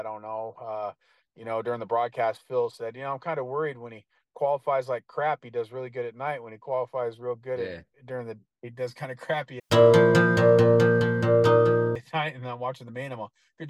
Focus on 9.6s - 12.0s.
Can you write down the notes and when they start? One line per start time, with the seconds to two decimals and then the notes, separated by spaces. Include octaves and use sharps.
9.71 A#2 E4
9.94 F3
10.15 F3
10.37 A#2
10.59 A#2
10.80 F3
11.01 F3
11.22 A#2
11.44 A#2 D#4
11.65 F3